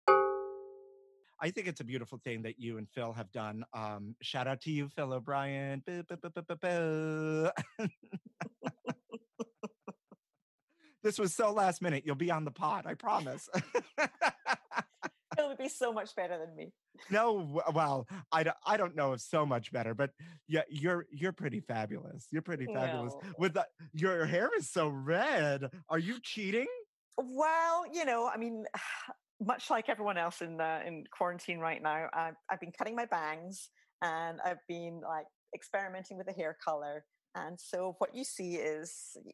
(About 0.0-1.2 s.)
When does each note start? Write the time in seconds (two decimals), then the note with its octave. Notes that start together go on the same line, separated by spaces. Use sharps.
0.08 G4 A4 C5 G#5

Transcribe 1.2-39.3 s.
I think it's a beautiful thing that you and Phil have done. Um, shout out to you, Phil O'Brien. this was so last minute. You'll be on the pod, I promise. it would be so much better than me. No, well, I don't, I don't know if so much better, but yeah, you're you're pretty fabulous. You're pretty fabulous. No. With the, your hair is so red. Are you cheating? Well, you know, I mean, much like everyone else in uh, in quarantine right now, I've, I've been cutting my bangs and I've been like experimenting with the hair color. And so what you see is,